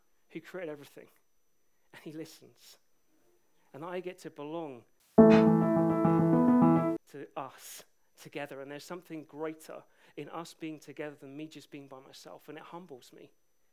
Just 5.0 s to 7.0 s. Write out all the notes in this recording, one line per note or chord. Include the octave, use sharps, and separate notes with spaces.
E3 A3
E3
E3
E4
E3
E4
E3
E3
B3
B3
E3
E4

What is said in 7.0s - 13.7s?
to us together. And there's something greater in us being together than me just being by myself. And it humbles me.